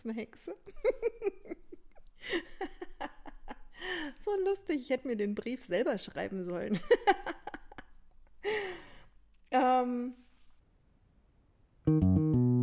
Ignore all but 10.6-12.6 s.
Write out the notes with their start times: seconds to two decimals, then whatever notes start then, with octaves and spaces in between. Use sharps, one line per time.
11.87 D#3
12.02 F#2
12.16 D#3
12.33 B2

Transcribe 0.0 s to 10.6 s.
eine Hexe. so lustig, ich hätte mir den Brief selber schreiben sollen. ähm,